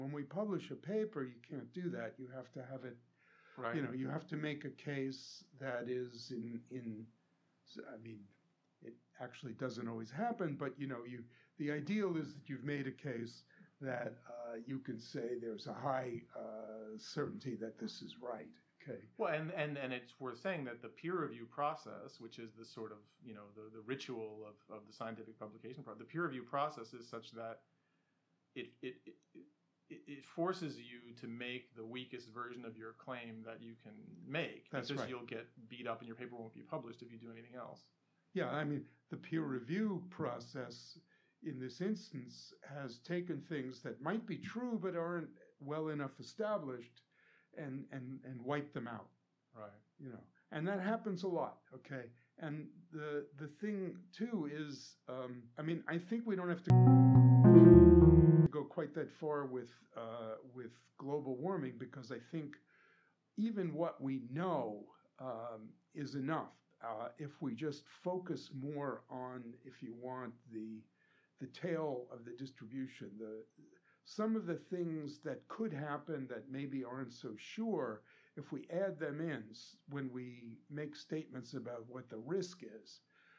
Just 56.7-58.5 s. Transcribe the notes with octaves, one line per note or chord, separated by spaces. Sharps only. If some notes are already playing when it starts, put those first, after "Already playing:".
Already playing: B2 F#3
C4
B2
F3 G#3
E3
F3
D#2
D#3